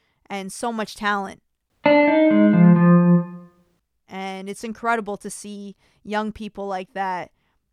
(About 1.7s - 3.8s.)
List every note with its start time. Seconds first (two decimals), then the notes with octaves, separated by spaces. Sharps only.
1.86 D4
2.08 D#4
2.31 G#3
2.53 F3
2.76 F3